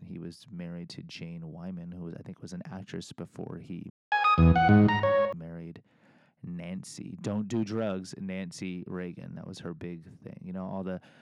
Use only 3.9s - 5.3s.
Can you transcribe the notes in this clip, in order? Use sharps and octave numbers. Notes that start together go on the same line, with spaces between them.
G#5
D#6
E2
F#5
G#2
A#5
C#5